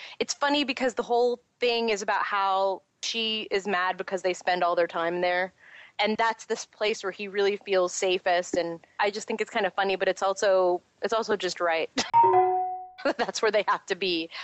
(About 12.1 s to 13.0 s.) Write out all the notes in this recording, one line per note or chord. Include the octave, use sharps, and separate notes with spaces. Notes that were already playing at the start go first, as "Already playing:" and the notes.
A#5
F#4
F#5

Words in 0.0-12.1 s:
It's funny because the whole thing is about how she is mad because they spend all their time there. And that's this place where he really feels safest and I just think it's kind of funny, but it's also it's also just right.